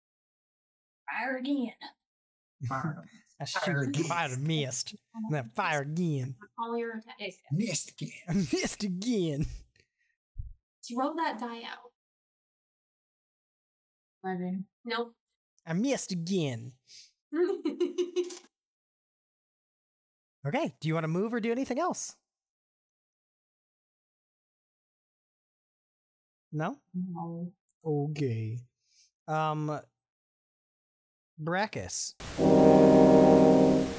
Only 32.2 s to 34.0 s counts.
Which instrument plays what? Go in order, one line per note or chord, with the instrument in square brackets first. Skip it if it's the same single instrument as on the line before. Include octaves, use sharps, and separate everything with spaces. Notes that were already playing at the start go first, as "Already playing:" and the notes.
[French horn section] F#2 D#3 G3 C4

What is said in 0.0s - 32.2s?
Fire again. Fire. I Fire shoot, again. fire missed, and then fire again. All your attacks. Missed again. I missed again. Throw that die out. Eleven. Nope. I missed again. Okay, do you want to move or do anything else? No? No. Okay. Um Brackus,